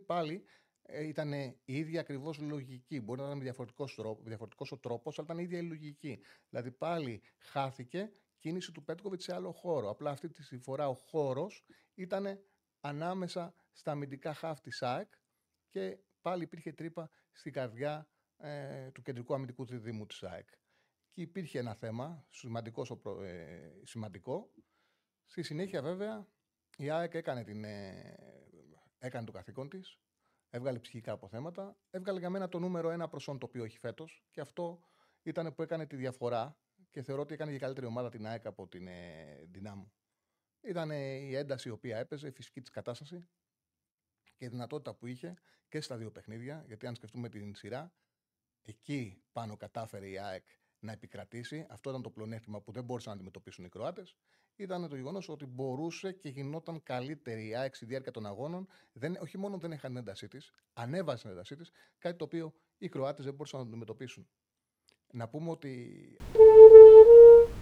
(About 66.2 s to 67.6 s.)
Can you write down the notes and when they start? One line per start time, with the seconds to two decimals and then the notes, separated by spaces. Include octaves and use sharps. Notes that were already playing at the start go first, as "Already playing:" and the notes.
66.36 A4
66.70 A4
67.05 A#4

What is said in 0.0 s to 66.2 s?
πάλι ε, ήταν η ίδια ακριβώς λογική. Μπορεί να ήταν διαφορετικός διαφορετικός ο τρόπος, αλλά ήταν η ίδια η λογική. Δηλαδή πάλι χάθηκε κίνηση του Πέτκοβιτ σε άλλο χώρο. Απλά αυτή τη φορά ο χώρος ήταν ανάμεσα στα αμυντικά χάφ της ΑΕΚ και πάλι υπήρχε τρύπα στην καρδιά ε, του κεντρικού αμυντικού διδήμου της ΑΕΚ. Και υπήρχε ένα θέμα σημαντικός, στο προ- ε, σημαντικό. Στη συνέχεια βέβαια η ΑΕΚ έκανε, την, ε, έκανε το καθήκον της, έβγαλε ψυχικά αποθέματα, έβγαλε για μένα το νούμερο ένα προσόν το οποίο έχει φέτος και αυτό ήταν που έκανε τη διαφορά και θεωρώ ότι έκανε και καλύτερη ομάδα την ΑΕΚ από την ε, Δυνάμου. Ήταν η ένταση η οποία έπαιζε, η φυσική της κατάσταση και η δυνατότητα που είχε και στα δύο παιχνίδια. Γιατί αν σκεφτούμε την σειρά, εκεί πάνω κατάφερε η ΑΕΚ να επικρατήσει. Αυτό ήταν το πλεονέκτημα που δεν μπορούσαν να αντιμετωπίσουν οι Κροάτες. Ήταν το γεγονός ότι μπορούσε και γινόταν καλύτερη η ΑΕΚ στη διάρκεια των αγώνων. Δεν, όχι μόνο δεν είχαν την έντασή της, ανέβασε την έντασή της, κάτι το οποίο οι Κροάτες δεν μπορούσαν να αντιμετωπίσουν. Να πούμε ότι